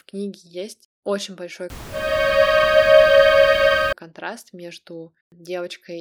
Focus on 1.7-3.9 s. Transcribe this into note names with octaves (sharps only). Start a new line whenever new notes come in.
C#5 D#5 G6